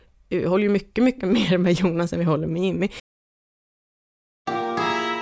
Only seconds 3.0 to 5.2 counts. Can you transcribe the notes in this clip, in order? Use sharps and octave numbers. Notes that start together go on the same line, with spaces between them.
A#2 G4 A#4
E4 G#4 E5 A#5